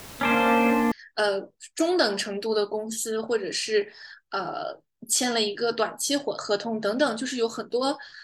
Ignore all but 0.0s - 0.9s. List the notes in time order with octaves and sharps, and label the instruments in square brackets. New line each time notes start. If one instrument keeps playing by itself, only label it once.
[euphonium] A#3 [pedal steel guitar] C#4 D4 C5